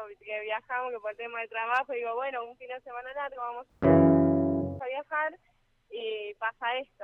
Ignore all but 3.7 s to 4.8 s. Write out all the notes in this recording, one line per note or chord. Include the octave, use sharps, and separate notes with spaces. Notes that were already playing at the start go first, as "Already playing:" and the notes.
F#2 C#3 E3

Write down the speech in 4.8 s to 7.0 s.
a viajar y pasa esto.